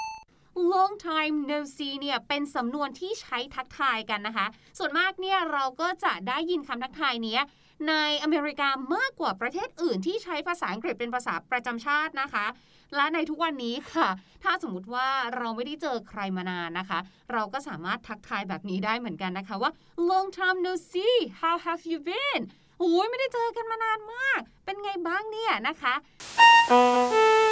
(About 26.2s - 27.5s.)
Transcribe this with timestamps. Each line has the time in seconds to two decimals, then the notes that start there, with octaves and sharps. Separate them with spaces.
26.38 A#5
26.71 B3
27.12 A4